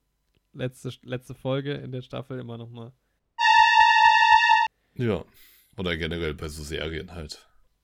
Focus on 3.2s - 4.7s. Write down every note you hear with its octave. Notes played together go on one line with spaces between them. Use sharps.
A5 A#5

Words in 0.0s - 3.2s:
Letzte, letzte Folge in der Staffel immer noch mal.